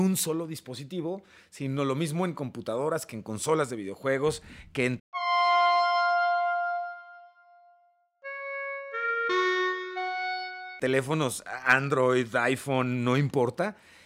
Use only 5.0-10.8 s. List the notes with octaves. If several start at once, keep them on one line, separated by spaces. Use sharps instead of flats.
F5 C6
C#5
A#4
F#4
F#5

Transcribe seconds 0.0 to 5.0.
un solo dispositivo, sino lo mismo en computadoras que en consolas de videojuegos, que en